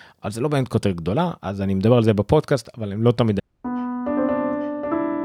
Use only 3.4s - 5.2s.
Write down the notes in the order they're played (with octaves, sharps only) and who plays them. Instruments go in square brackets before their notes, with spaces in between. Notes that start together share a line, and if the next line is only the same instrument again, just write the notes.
[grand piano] B3
D4
C4
D4
D4
E4